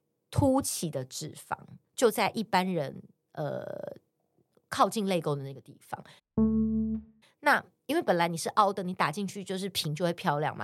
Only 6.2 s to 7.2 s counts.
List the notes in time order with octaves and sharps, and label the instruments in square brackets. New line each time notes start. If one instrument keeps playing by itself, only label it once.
[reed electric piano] D2 A3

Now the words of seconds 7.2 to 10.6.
那因为本来你是凹的，你打进去就是平，就会漂亮嘛。